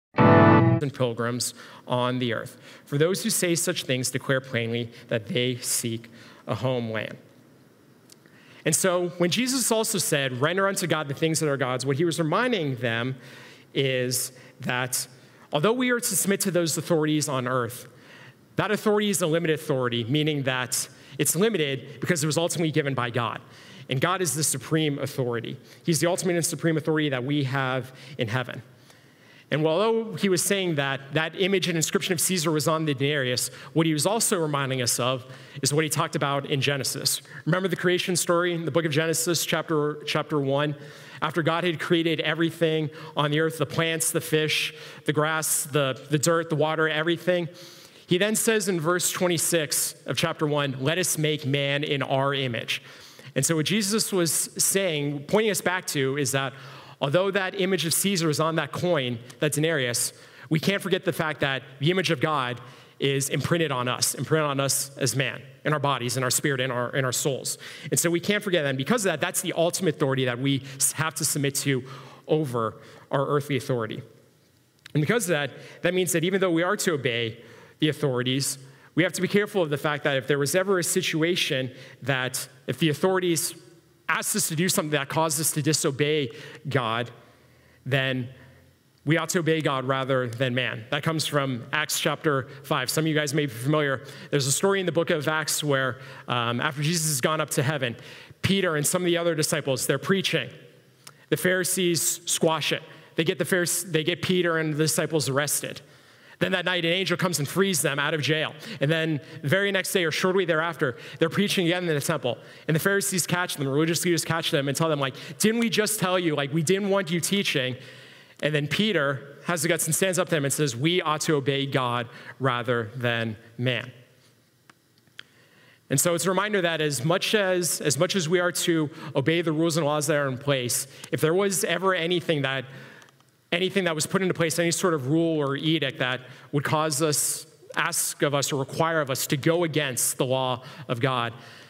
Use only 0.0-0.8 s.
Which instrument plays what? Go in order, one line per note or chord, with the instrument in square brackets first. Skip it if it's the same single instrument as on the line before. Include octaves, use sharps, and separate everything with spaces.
[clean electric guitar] B1 [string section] G#2 E3 [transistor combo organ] B2 D3 A3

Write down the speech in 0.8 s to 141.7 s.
and pilgrims on the earth. For those who say such things declare plainly that they seek a homeland. And so when Jesus also said, render unto God the things that are God's, what he was reminding them is that although we are to submit to those authorities on earth, that authority is a limited authority, meaning that it's limited because it was ultimately given by God. And God is the supreme authority. He's the ultimate and supreme authority that we have in heaven. And although he was saying that that image and inscription of Caesar was on the denarius, what he was also reminding us of is what he talked about in Genesis. Remember the creation story in the book of Genesis, chapter, chapter 1? After God had created everything on the earth the plants, the fish, the grass, the, the dirt, the water, everything he then says in verse 26 of chapter 1, let us make man in our image. And so, what Jesus was saying, pointing us back to, is that although that image of Caesar is on that coin, that denarius, we can't forget the fact that the image of God is imprinted on us, imprinted on us as man, in our bodies, in our spirit, in our, in our souls. And so we can't forget that. And because of that, that's the ultimate authority that we have to submit to over our earthly authority. And because of that, that means that even though we are to obey the authorities, we have to be careful of the fact that if there was ever a situation that if the authorities asked us to do something that caused us to disobey God, then we ought to obey God rather than man. That comes from Acts chapter 5. Some of you guys may be familiar. There's a story in the book of Acts where, um, after Jesus has gone up to heaven, Peter and some of the other disciples, they're preaching. The Pharisees squash it. They get, the Pharisees, they get Peter and the disciples arrested. Then that night, an angel comes and frees them out of jail. And then the very next day, or shortly thereafter, they're preaching again in the temple. And the Pharisees catch them, the religious leaders catch them and tell them, like, didn't we just tell you, like, we didn't want you teaching? And then Peter has the guts and stands up to them and says, we ought to obey God rather than man. And so it's a reminder that as much as, as much as we are to obey the rules and laws that are in place, if there was ever anything that anything that was put into place, any sort of rule or edict that would cause us, ask of us, or require of us to go against the law of God.